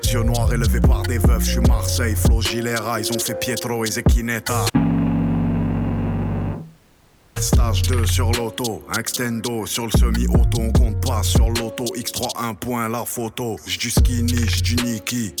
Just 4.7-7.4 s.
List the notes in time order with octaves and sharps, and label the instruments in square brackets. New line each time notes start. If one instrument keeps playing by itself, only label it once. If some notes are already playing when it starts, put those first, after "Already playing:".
[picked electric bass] G1 E3 A#3 C#4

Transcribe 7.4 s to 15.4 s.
Stage 2 sur l'auto. Extendo sur le semi-auto. On compte pas sur l'auto. X3, un point, la photo. J'du du skinny, j'du du Niki.